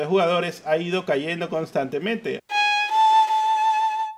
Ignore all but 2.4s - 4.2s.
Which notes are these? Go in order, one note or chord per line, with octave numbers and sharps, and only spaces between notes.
G#5
A5
A5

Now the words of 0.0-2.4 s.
de jugadores ha ido cayendo constantemente,